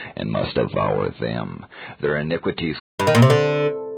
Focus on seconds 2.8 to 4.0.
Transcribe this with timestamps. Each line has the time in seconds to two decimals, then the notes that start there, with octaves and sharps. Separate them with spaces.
3.00 G2
3.07 D#3
3.15 A#2
3.22 C3
3.30 D3